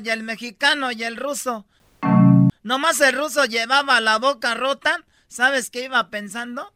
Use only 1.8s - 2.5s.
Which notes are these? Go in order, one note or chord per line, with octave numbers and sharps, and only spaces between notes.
C3 D#3 F#3 A3 C#4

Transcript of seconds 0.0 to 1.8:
y el mexicano y el ruso.